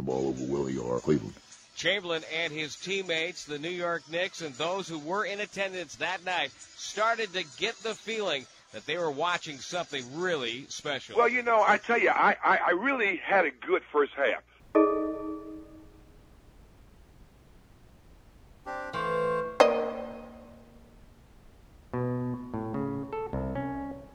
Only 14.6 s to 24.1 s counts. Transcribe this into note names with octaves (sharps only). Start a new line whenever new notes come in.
D#4 G#4 A4 D5 D#5
C4 D4 G4
E3 A3 C5 F5
A#3 D5 D#5
B2
A2
C#3
A4
C2
C#4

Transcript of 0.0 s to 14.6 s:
ball over Willie or Cleveland. Chamberlain and his teammates, the New York Knicks, and those who were in attendance that night started to get the feeling that they were watching something really special. Well, you know, I tell you, I, I, I really had a good first half